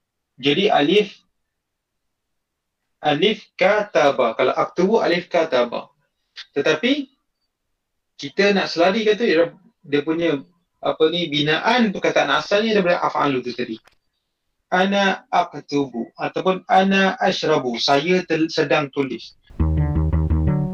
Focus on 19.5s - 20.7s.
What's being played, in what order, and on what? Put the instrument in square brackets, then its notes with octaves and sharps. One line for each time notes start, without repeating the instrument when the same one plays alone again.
[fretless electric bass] D#2
D3
D#2
D#2
D#2
D3 F#3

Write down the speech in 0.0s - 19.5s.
jadi alif alif kataba. Kalau aktubu alif kataba. Tetapi kita nak selari kata dia, dia punya apa ni binaan perkataan asalnya daripada af'alu tu tadi. Ana aktubu ataupun ana ashrabu. Saya sedang tulis.